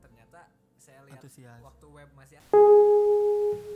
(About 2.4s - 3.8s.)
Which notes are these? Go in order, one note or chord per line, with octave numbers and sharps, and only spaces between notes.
G#4